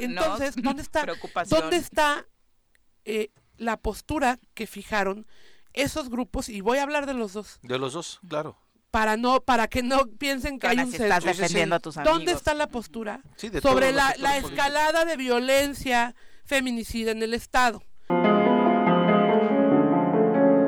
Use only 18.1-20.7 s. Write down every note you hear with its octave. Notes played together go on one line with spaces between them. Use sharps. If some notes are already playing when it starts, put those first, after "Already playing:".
Already playing: F3 B3 F4
G#3
B3
F4
F3
G#3
A3
C#4
D3
F3
A3
C#4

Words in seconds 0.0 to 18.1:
Entonces, ¿dónde está, ¿dónde está eh, la postura que fijaron esos grupos? Y voy a hablar de los dos. De los dos, claro para no para que no piensen que hay un estás defendiendo a tus amigos. ¿Dónde está la postura sobre la, la escalada de violencia feminicida en el Estado?